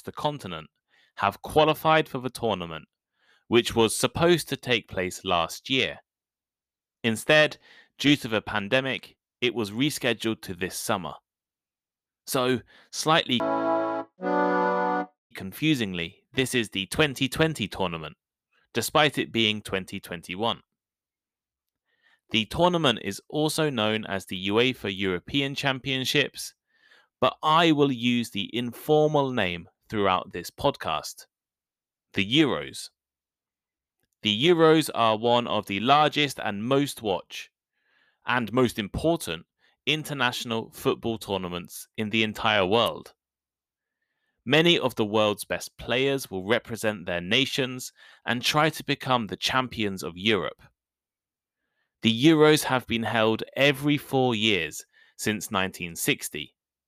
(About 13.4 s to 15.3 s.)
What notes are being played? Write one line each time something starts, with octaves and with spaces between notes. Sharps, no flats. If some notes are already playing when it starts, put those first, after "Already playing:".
Already playing: A2 E3 A3 C#4 E4
F#3 B3 D4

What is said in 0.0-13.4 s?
the continent have qualified for the tournament, which was supposed to take place last year. Instead, due to the pandemic, it was rescheduled to this summer. So, slightly